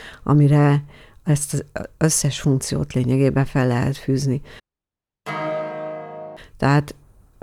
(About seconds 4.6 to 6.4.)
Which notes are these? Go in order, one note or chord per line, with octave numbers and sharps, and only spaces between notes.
G#2 D#3 F#3 A#3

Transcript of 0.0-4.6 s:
amire ezt az összes funkciót lényegében fel lehet fűzni.